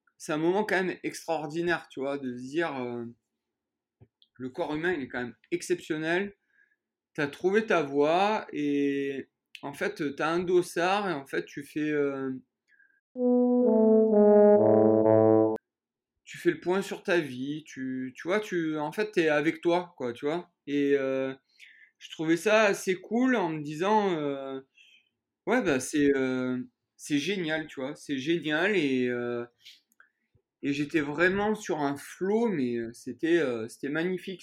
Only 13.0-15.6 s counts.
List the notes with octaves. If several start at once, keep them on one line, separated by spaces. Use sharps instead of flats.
B3
A3
G#3
A2
A2